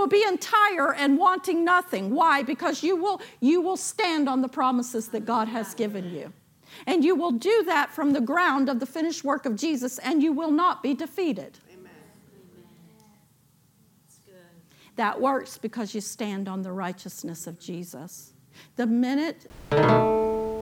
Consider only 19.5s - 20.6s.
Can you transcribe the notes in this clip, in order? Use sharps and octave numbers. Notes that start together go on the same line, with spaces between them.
D3
D#3
B2
A3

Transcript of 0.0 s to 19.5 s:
will be entire and wanting nothing. Why? Because you will, you will stand on the promises that God has given you. And you will do that from the ground of the finished work of Jesus, and you will not be defeated. That's good. That works because you stand on the righteousness of Jesus. The minute